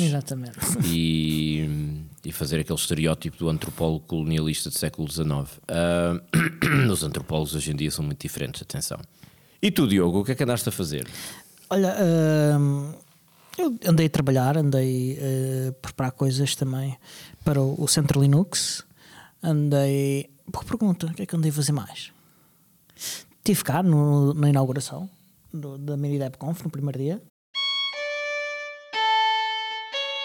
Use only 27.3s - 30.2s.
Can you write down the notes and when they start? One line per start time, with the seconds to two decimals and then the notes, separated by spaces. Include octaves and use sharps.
27.54 C#6
27.95 D5
28.93 A4
29.92 C#5